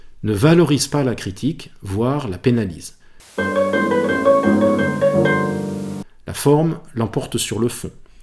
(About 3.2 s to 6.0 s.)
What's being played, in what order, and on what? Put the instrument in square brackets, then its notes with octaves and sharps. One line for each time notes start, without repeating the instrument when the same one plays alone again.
[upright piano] G2 [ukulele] C5
[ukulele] C#5
[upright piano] E3 G#3 B3 [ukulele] C5
[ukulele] B4
C#5
[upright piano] A1 [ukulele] C5
[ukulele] C#5
[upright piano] G#2 F3 G#3 B3 [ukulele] C5
[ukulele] C#5
[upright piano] G1 [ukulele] C5
[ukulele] C#5
[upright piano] G2 D3 F3 A#3
[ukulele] C5